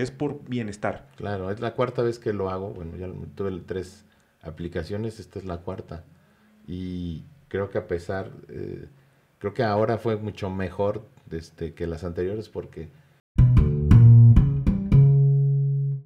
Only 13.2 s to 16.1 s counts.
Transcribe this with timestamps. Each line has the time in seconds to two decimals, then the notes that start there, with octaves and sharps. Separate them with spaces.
13.38 B2
13.57 D2
13.91 A#2
14.36 C#3
14.67 G3
14.92 C#3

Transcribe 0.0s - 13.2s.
es por bienestar. Claro, es la cuarta vez que lo hago. Bueno, ya tuve tres aplicaciones, esta es la cuarta. Y creo que a pesar, eh, creo que ahora fue mucho mejor este, que las anteriores porque